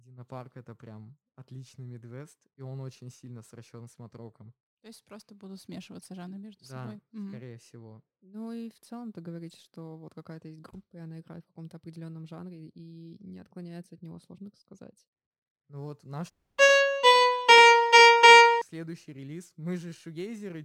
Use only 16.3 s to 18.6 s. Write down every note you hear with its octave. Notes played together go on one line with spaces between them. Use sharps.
C#5
B4
A#4
A#4
A#4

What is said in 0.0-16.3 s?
Дина Парк это прям отличный Мидвест, и он очень сильно сращен с матроком. То есть просто будут смешиваться жанры между Да, собой. Скорее всего. Ну и в целом ты говоришь, что вот какая-то есть группа, и она играет в каком-то определенном жанре и не отклоняется от него, сложно сказать. Ну вот наш